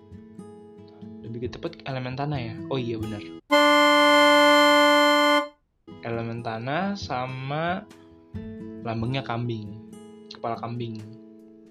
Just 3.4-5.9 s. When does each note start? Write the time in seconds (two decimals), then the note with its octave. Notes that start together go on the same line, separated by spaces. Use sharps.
3.52 D4 C6